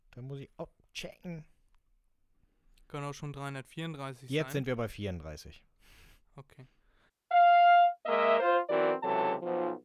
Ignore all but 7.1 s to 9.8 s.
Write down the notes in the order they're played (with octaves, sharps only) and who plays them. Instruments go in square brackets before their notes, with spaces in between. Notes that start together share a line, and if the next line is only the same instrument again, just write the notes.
[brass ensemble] F5
G#3 A#3 A#4 D#5 E5
F4 C5
B1 E3 C4 F#4 A#4 D5
C#2 C3 E3 F#3 A4 A5
B1 F3